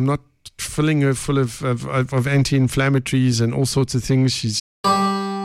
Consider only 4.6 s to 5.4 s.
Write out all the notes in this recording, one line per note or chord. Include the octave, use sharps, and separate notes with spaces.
G3 G4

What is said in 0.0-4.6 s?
not filling her full of, of, of, anti-inflammatories and all sorts of things. She's